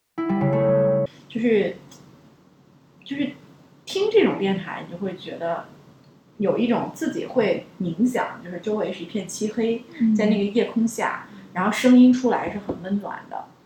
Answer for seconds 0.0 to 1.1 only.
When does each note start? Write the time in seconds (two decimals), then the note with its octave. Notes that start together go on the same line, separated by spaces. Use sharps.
0.18 E4
0.29 G3
0.41 C#3
0.52 A3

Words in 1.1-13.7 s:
就是就是听这种电台，你就会觉得有一种自己会冥想，就是周围是一片漆黑，在那个夜空下，然后声音出来是很温暖的，